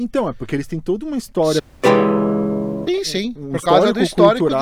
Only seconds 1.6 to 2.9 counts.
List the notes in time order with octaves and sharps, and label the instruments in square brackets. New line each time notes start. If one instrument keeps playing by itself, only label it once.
[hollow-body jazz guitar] C#2 E3 G#3 G4 B4 D5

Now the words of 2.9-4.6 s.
sim, sim. um por causa do histórico cultural.